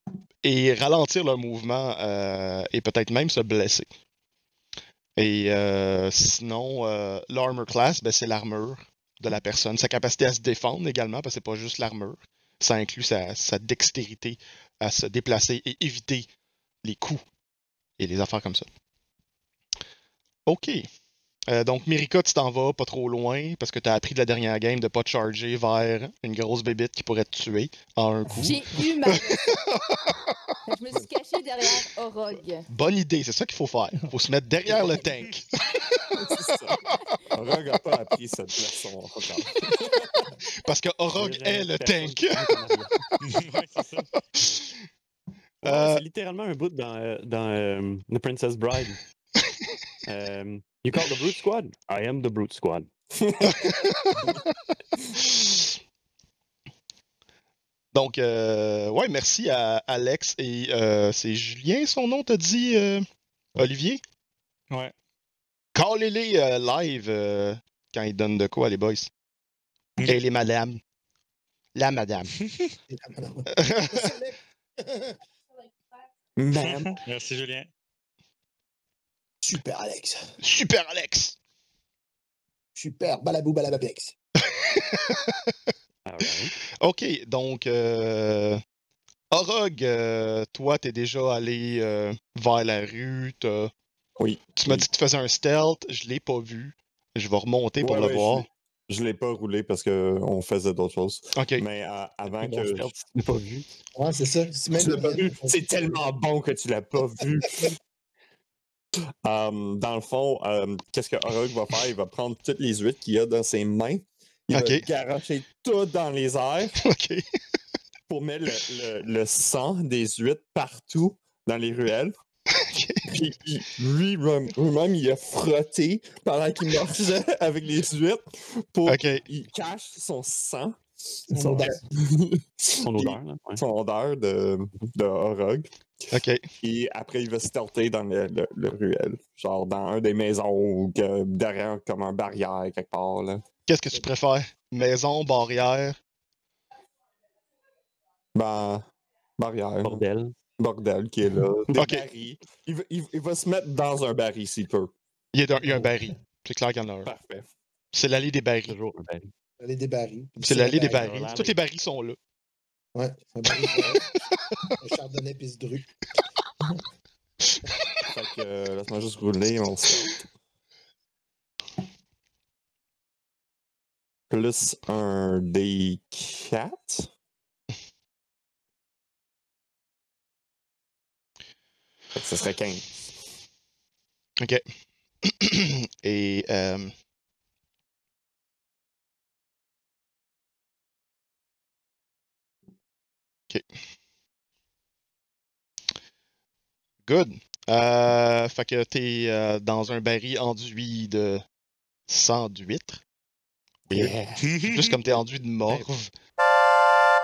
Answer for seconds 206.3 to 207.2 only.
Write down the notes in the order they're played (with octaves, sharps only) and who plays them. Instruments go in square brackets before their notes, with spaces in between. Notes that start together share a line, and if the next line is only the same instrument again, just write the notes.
[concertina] C5 D5 F5 A5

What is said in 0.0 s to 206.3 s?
et ralentir leur mouvement euh, et peut-être même se blesser. Et euh, sinon, euh, l'armor class, ben, c'est l'armure de la personne. Sa capacité à se défendre également, parce que c'est pas juste l'armure. Ça inclut sa, sa dextérité à se déplacer et éviter les coups et les affaires comme ça. OK. Euh, donc, Mirika, tu t'en vas pas trop loin parce que tu as appris de la dernière game de pas te charger vers une grosse bébite qui pourrait te tuer en un coup. J'ai eu ma Je me suis cachée derrière Orog. Bonne idée, c'est ça qu'il faut faire. faut se mettre derrière le tank. C'est ça. Orog n'a pas appris cette leçon. Parce que Orog est le tank. ouais, c'est ça. Euh, C'est littéralement un bout dans, euh, dans euh, The Princess Bride. Euh, you call the Brute Squad? I am the Brute Squad. Donc, euh, ouais, merci à Alex et euh, c'est Julien, son nom, t'as dit, euh, Olivier? Ouais. Callez-les euh, live euh, quand ils donnent de quoi, les boys. Et les madames. La madame. Man. Merci, Julien. Super, Alex. Super Alex! Super, balabou, balabapex. Alright. OK, donc, euh, Orog, euh, toi, t'es déjà allé euh, vers la rue. t'as- Oui. Tu m'as Oui. dit que tu faisais un stealth, je l'ai pas vu. Je vais remonter pour Ouais, le voir. Je l'ai pas roulé parce qu'on faisait d'autres choses. OK. Mais euh, avant que. tu l'as pas vu. Ouais, c'est ça. Même pas vu? C'est tellement bon que tu l'as pas vu. Um, dans le fond, um, qu'est-ce que Orog va faire? Il va prendre toutes les huîtres qu'il a dans ses mains. Il Ok. va garocher tout dans les airs pour mettre le, le- le sang des huîtres partout dans les ruelles. Puis lui, lui-même, il a frotté pendant qu'il marchait avec les huîtres pour OK. il cache son sang, Son son, odeur. Son odeur, là. ouais. son odeur de, de Orog. OK. Et après, il va stealther dans le, le, le ruelle. Genre dans un des maisons ou que derrière comme un barrière quelque part. Là. Qu'est-ce que tu préfères? Maison, barrière? Ben, barrière. Bordel. Bordel qui est là. Des barils. Il va, il, il va se mettre dans un baril s'il peut. Il y a, un- il y a un baril. C'est clair qu'il y en a un. Parfait. C'est l'allée des barils. Toujours un baril. L'allée des barils. C'est l'allée des barils. barils. Tous les barils sont là. Ouais, c'est un baril. de- un chardonnay pis ce dru. Fait que euh, laisse-moi juste rouler mon stealth. Plus un D4. Fait que ce serait 15. OK. Et euh, OK. Good. Euh, fait que t'es euh, dans un baril enduit de sang d'huître. Plus comme t'es enduit de morve.